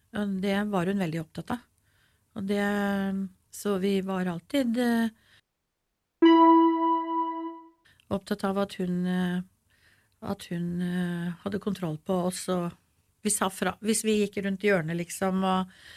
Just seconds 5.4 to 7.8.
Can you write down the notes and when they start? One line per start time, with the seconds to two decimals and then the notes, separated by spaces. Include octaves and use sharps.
6.22 E4 B5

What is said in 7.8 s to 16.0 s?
opptatt av at hun, eh, at hun eh, hadde kontroll på oss, og vi sa fra Hvis vi gikk rundt hjørnet, liksom, og